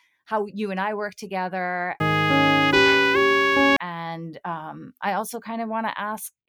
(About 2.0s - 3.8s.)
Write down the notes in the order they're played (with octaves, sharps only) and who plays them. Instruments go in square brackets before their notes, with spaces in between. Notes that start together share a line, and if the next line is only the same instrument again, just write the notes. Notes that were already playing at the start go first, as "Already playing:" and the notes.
Already playing: [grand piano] G#2 D#3 G#3 [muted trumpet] G#4
[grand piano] C#4
[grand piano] G4 [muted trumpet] B4
[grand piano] G4 [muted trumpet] C#5
[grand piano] C#4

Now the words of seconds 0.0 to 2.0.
how you and I work together.